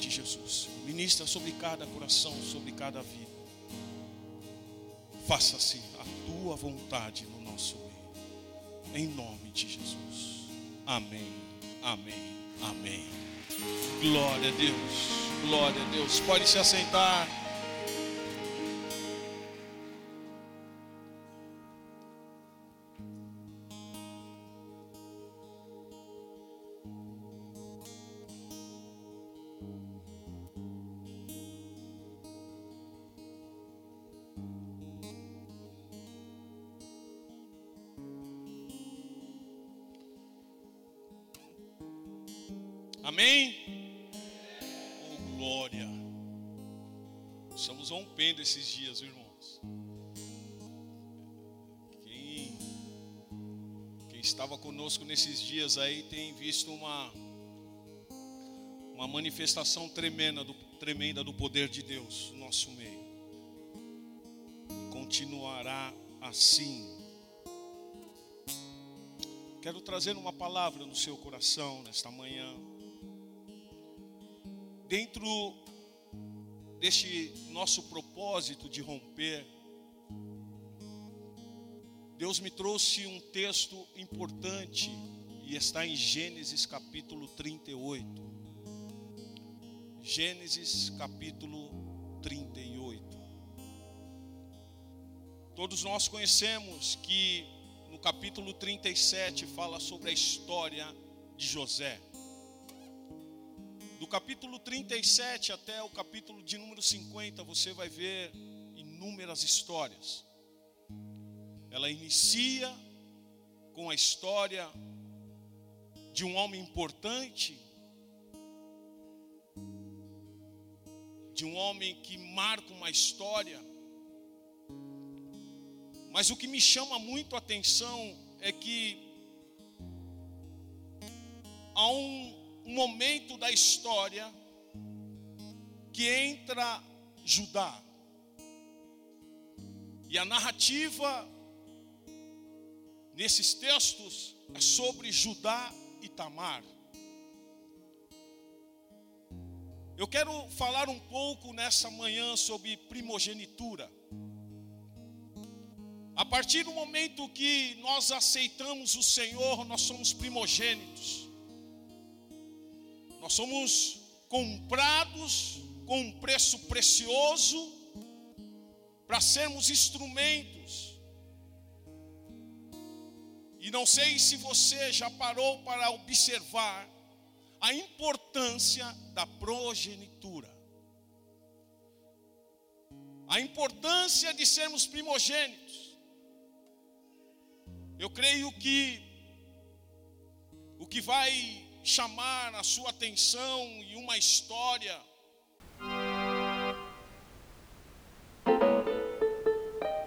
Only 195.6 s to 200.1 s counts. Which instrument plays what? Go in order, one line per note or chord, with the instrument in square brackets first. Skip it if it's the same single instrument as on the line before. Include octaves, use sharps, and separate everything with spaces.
[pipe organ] G3 B3 G4 C6 D#6 F6
[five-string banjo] A#3 C4 F4 G4 A4
G#3 A#3 B3 E4 C#5
A4 B4
A4
A4
D#5 G5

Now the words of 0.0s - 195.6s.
de Jesus. Ministra sobre cada coração, sobre cada vida. Faça-se a tua vontade no. Em nome de Jesus. Amém. Amém. Amém. Glória a Deus. Glória a Deus. Pode se assentar. Esses dias, irmãos. Quem, quem estava conosco nesses dias aí tem visto uma, uma manifestação tremenda do, tremenda do poder de Deus no nosso meio. Continuará assim. Quero trazer uma palavra no seu coração nesta manhã dentro deste nosso propósito de romper, Deus me trouxe um texto importante e está em Gênesis capítulo 38. Gênesis capítulo 38. Todos nós conhecemos que no capítulo 37 fala sobre a história de José do capítulo 37 até o capítulo de número 50, você vai ver inúmeras histórias. Ela inicia com a história de um homem importante, de um homem que marca uma história. Mas o que me chama muito a atenção é que há um um momento da história que entra Judá. E a narrativa nesses textos é sobre Judá e Tamar. Eu quero falar um pouco nessa manhã sobre primogenitura. A partir do momento que nós aceitamos o Senhor, nós somos primogênitos. Nós somos comprados com um preço precioso para sermos instrumentos. E não sei se você já parou para observar a importância da progenitura. A importância de sermos primogênitos. Eu creio que o que vai chamar a sua atenção e uma história